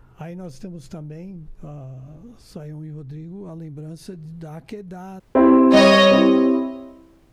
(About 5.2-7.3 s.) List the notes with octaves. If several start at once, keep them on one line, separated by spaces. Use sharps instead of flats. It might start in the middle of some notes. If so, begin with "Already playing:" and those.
C4 E4 G4
G3 C#5 D#5
C4 E4 G4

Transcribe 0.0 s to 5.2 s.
aí nós temos também, uh, Saião e Rodrigo, a lembrança de, da Aquedá,